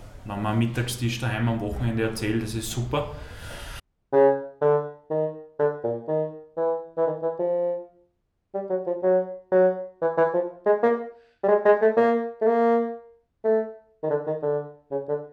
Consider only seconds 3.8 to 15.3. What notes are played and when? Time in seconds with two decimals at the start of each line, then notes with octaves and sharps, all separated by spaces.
4.12 C#3
4.61 D3
5.10 D#3
5.59 D3
5.84 A#2
6.08 D#3
6.57 E3
6.97 E3
7.06 D#3
7.22 E3
7.39 F3
8.54 G3
8.70 F#3
8.86 F3
9.02 F#3
9.52 F#3
10.01 E3
10.17 E3
10.33 F3
10.66 G#3
10.83 A#3
11.43 G3
11.48 G#3
11.65 G#3
11.81 A3
11.97 A#3
12.41 A3
12.47 A#3
13.44 A3
14.03 D#3
14.10 D3
14.26 D#3
14.42 D3
14.91 C#3
15.08 D3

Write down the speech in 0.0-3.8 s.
wenn man am Mittagstisch daheim am Wochenende erzählt, das ist super,